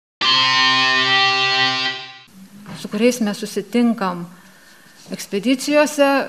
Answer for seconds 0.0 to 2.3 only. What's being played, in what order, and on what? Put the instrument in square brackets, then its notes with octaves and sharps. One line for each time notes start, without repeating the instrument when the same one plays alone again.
[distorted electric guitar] G4 C6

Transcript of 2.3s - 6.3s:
su kuriais mes susitinkam, ekspedicijose